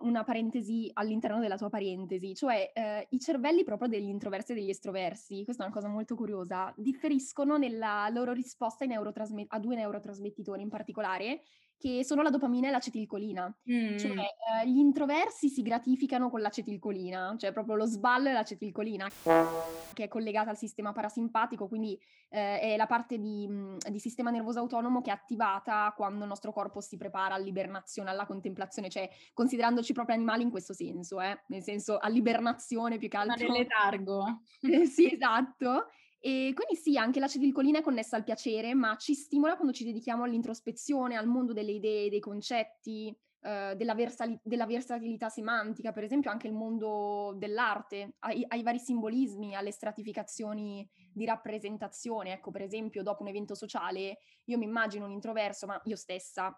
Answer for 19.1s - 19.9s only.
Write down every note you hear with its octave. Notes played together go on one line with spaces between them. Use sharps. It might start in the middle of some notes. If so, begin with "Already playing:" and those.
E3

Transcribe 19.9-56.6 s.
che è collegata al sistema parasimpatico, quindi eh, è la parte di, mm, di, sistema nervoso autonomo che è attivata quando il nostro corpo si prepara all'ibernazione, alla contemplazione, cioè considerandoci proprio animali in questo senso, eh? nel senso all'ibernazione più che altro. Ma letargo. sì, esatto. E quindi sì, anche l'acetilcolina è connessa al piacere, ma ci stimola quando ci dedichiamo all'introspezione, al mondo delle idee, dei concetti. uh, della, versali- della, versatilità semantica, per esempio anche il mondo dell'arte, ai, ai, vari simbolismi, alle stratificazioni di rappresentazione. Ecco, per esempio, dopo un evento sociale, io mi immagino un introverso, ma io stessa,